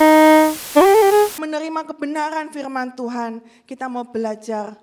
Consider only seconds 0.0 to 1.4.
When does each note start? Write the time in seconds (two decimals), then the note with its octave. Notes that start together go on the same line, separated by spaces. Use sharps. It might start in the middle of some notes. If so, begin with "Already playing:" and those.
Already playing: D#4
0.77 D4
0.81 F#4
0.86 G4
0.95 A4
1.02 G4
1.11 G#4